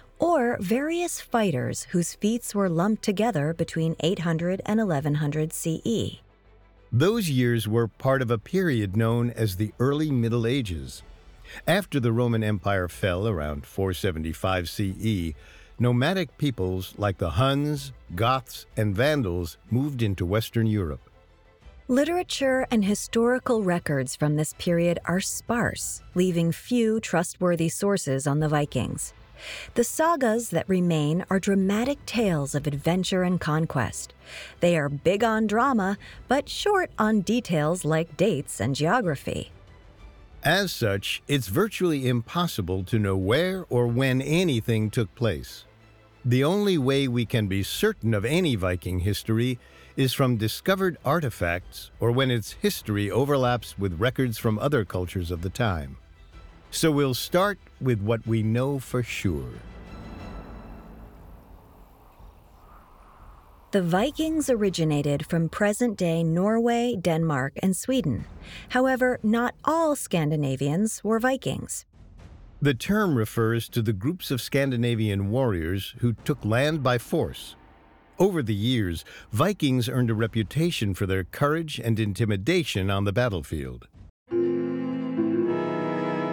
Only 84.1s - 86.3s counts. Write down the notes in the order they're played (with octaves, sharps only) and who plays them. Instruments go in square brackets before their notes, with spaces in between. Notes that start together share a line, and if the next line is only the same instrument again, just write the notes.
[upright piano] A#2 [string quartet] E3 A3 C4
[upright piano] A2
A#2
[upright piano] A#2 [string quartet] D#3 F#3 B3 E4 G#4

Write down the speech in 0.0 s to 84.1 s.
or various fighters whose feats were lumped together between 800 and 1100 CE. Those years were part of a period known as the Early Middle Ages. After the Roman Empire fell around 475 CE, nomadic peoples like the Huns, Goths, and Vandals moved into Western Europe. Literature and historical records from this period are sparse, leaving few trustworthy sources on the Vikings. The sagas that remain are dramatic tales of adventure and conquest. They are big on drama, but short on details like dates and geography. As such, it's virtually impossible to know where or when anything took place. The only way we can be certain of any Viking history is from discovered artifacts or when its history overlaps with records from other cultures of the time. So we'll start with what we know for sure. The Vikings originated from present day Norway, Denmark, and Sweden. However, not all Scandinavians were Vikings. The term refers to the groups of Scandinavian warriors who took land by force over the years, Vikings earned a reputation for their courage and intimidation on the battlefield.